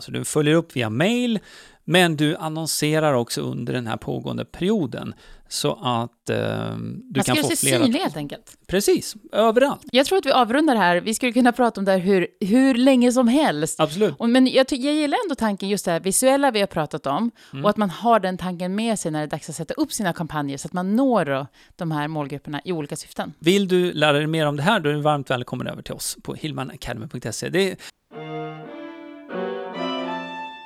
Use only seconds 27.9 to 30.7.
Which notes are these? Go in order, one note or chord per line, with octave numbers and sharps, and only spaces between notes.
D#3 F5
D4 E4
F#3 A#3 G4 B4
F3 C4 F#4 D5 E5 B5
A5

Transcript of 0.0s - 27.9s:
Så du följer upp via mail, men du annonserar också under den här pågående perioden så att eh, du Man kan ska få flera... synlig helt enkelt. Precis, överallt. Jag tror att vi avrundar här. Vi skulle kunna prata om det här hur, hur länge som helst. Absolut. Och, men jag, jag gillar ändå tanken, just det här visuella vi har pratat om, Mm. och att man har den tanken med sig när det är dags att sätta upp sina kampanjer, så att man når då, de här målgrupperna i olika syften. Vill du lära dig mer om det här, då är du varmt välkommen över till oss på hillmanacademy.se. Det